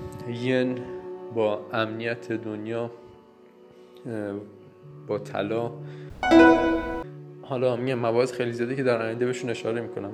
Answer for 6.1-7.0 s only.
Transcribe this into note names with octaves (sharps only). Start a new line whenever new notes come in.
F#5
E4
B4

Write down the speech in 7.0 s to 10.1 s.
حالا میگم موارد خیلی زیاده که در آینده بهشون اشاره می‌کنم.